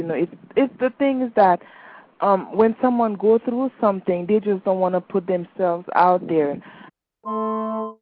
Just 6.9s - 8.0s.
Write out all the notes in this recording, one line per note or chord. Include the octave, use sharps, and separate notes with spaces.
A3 A4 C6